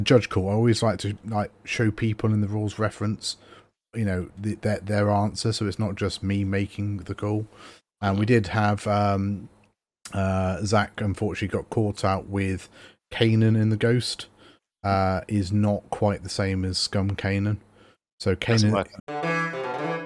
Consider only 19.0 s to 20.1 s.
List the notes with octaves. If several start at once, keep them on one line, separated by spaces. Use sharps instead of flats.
D3
E3
C3
B2
C3
D3
E3